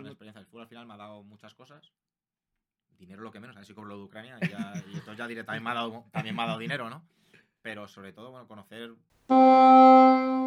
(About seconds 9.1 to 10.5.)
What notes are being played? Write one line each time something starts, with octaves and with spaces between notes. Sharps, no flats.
C4